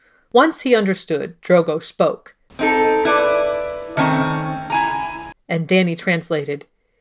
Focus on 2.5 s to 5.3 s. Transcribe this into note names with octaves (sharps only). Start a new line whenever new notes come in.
C4 D#4 A4
E4 B4 D5
D#3 A3 C4 C#4
E4 G#5 A#5